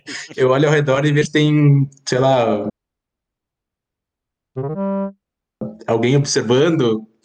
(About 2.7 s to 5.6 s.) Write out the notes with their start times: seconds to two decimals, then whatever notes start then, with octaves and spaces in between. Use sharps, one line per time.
4.57 C3
4.63 C#3
4.69 D#3
4.75 G3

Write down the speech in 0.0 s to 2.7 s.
Eu olho ao redor e vejo se tem, sei lá,